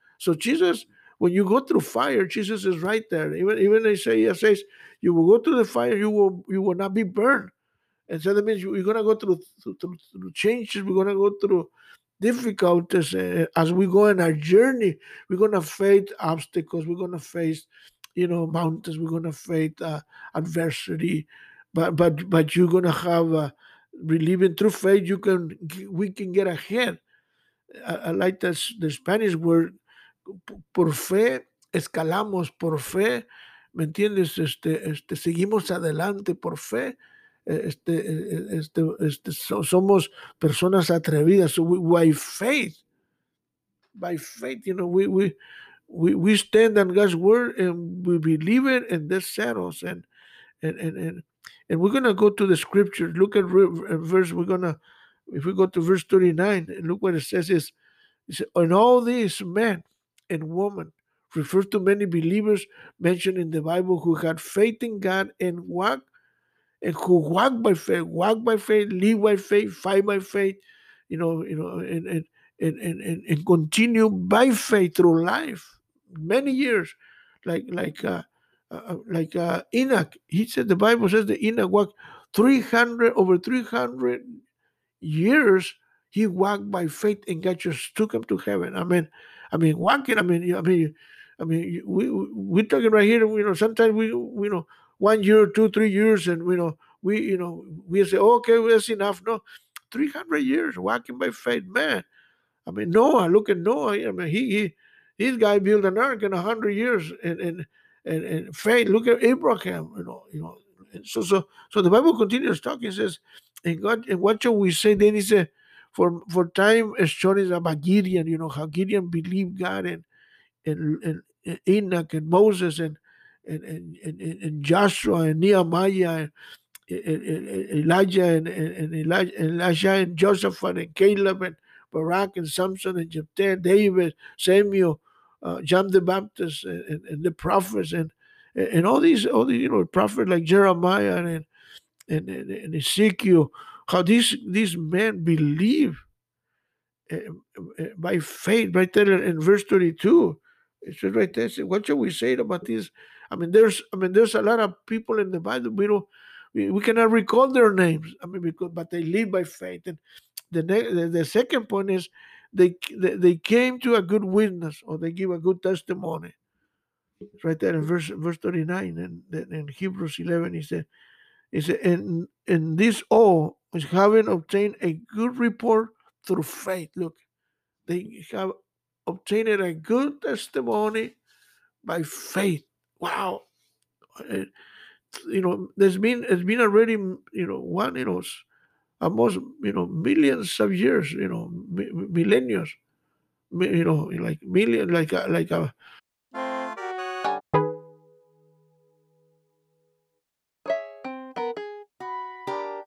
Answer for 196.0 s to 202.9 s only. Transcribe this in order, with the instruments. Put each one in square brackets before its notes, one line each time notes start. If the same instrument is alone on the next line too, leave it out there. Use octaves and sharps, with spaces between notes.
[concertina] A3 F4 F5 [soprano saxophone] C4
[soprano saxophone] F#4 [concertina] G4 A#4 D5
[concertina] C#5 D#6 F#6
[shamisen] D3 G3 C#4 [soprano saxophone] G#5
[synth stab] D#3 G#4 B4
[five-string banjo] G#4 C#5 E5
C4
B3 A#4
G#4
[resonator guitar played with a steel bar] F#4 [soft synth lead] B5
[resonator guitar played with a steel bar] D4 G4 A#4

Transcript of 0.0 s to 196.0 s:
So Jesus, when you go through fire, Jesus is right there. Even even they say, he says, you will go through the fire, you will you will not be burned. And so that means you, are gonna go through, through, through changes, we're gonna go through difficulties uh, as we go in our journey. We're going to face obstacles. We're going to face, you know, mountains. We're going to face uh, adversity. But but but you're going to have uh, believing through faith. You can we can get ahead. I, like the Spanish word por fe escalamos por fe. ¿Me entiendes? Este, este, seguimos adelante por fe. Este, este, este, somos personas atrevidas. So we, by faith, by faith, you know, we, we, we, we stand on God's word and we believe it and that settles. And, and, and, and, and we're going to go to the scripture. Look at verse, we're going to, if we go to verse 39, look what it says is, and all these men and women refers to many believers mentioned in the Bible who had faith in God and walked and who walk by faith, walk by faith, live by faith, fight by faith, you know, you know, and and and and, and continue by faith through life many years, like like uh, uh like uh, Enoch. He said the Bible says that Enoch walked three hundred over three hundred years. He walked by faith, and God just took him to heaven. I mean, I mean, walking. I mean, I mean, I mean, we we're talking right here. You know, sometimes we, you know, one year, two, three years, and you know, we, you know, we say, okay, well, that's enough. No, 300 years walking by faith, man. I mean, Noah, look at Noah. I mean, he, he his guy built an ark in 100 years, and and and, and faith. Look at Abraham, you know, you know. so so so the Bible continues talking. Says, and God, and what shall we say? Then he said, for for time is short about Gideon. You know how Gideon believed God and and, and, and Enoch and Moses and and, and, and, and Joshua and Nehemiah and, Elijah and, and, Elijah, Elijah and Joseph and Caleb and Barak and Samson and Jephthah, David, Samuel, uh, John the Baptist and, and, the prophets and and all these all these you know prophets like Jeremiah and and, and, and Ezekiel, how these these men believe uh, by faith, right there in verse 32. It says right there, what shall we say about this? I mean, there's I mean, there's a lot of people in the Bible. We don't we, cannot recall their names. I mean, because but they live by faith. And the the, the second point is they, they they came to a good witness or they give a good testimony. It's right there in verse verse 39 and in Hebrews 11 he said he said and and this all is having obtained a good report through faith. Look, they have obtained a good testimony by faith. Wow. Eh, you know, there's been it's been already, mm, you know, one, you know, almost, you know, millions of years, you know, millennia, you know, like million, like a, like a,